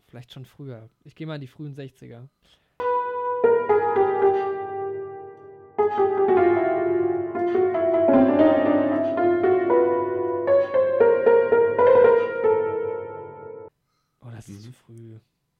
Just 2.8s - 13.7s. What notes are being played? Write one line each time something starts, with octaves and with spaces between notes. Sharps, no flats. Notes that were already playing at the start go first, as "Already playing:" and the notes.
Already playing: B4
A#4
G#4
G4
G4
G#4
G4
G4
F#4
F4
E4
F4
F#4
E4
E4
C#4
C4
D4
D#4
D4
E4
F4
F#4
B4
C#5
C5
A#4
A#4
A#4
B4
C5
B4
A#4
A4